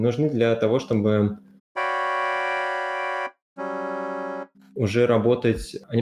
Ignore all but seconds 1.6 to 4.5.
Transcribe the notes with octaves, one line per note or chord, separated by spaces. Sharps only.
F#4 C#5 D5 F5 G5 B5
F#3 G3 C#4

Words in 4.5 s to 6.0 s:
уже работать, они